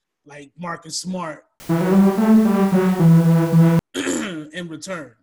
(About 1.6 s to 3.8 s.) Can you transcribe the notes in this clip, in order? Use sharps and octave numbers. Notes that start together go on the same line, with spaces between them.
E3
F#3
G3
A3
G3
F#3
E3
E3
E3